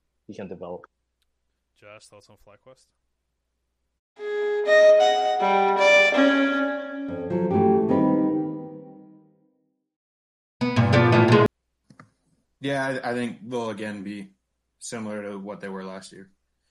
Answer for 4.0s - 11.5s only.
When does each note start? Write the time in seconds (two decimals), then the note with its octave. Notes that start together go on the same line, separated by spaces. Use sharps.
4.19 G#4
4.66 D#5
5.01 F#5
5.40 G3
5.78 D5
6.14 C#4
7.08 F2
7.30 F3 F#3 A4
7.51 E3 A3 C#4 F#4 G4
7.89 D#3 G3 A#3 C4 D#4 B4
10.61 B3
10.76 G2 A#2
10.93 F3 B3 D5
11.12 A2 E3 F4
11.28 A#2 G#3